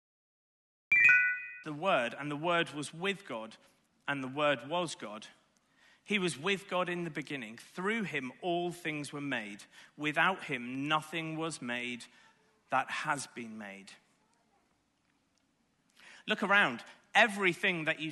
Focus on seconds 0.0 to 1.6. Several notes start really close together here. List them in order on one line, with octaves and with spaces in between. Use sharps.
D7 B6 A#6 D#7 F#6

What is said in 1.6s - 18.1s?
the Word, and the Word was with God, and the Word was God. He was with God in the beginning. Through him, all things were made. Without him, nothing was made that has been made. Look around. Everything that you